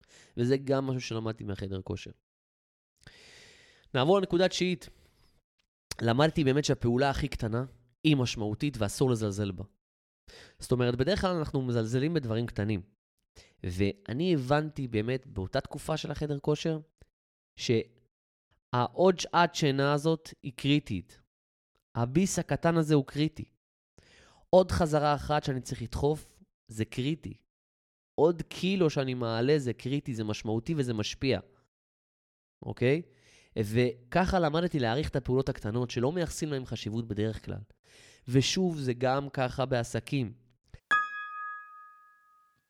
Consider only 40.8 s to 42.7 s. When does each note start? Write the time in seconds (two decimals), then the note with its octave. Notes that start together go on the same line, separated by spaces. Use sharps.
40.91 D#6 G#6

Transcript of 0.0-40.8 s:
וזה גם משהו שלמדתי מהחדר כושר. נעבור לנקודה תשיעית. למדתי באמת שהפעולה הכי קטנה היא משמעותית ואסור לזלזל בה. זאת אומרת, בדרך כלל אנחנו מזלזלים בדברים קטנים. ואני הבנתי באמת באותה תקופה של החדר כושר, שהעוד שעת שינה הזאת היא קריטית. הביס הקטן הזה הוא קריטי. עוד חזרה אחת שאני צריך לדחוף, זה קריטי. עוד קילו שאני מעלה זה קריטי, זה משמעותי וזה משפיע. אוקיי? וככה למדתי להעריך את הפעולות הקטנות שלא מייחסים להם חשיבות בדרך כלל. ושוב, זה גם ככה בעסקים.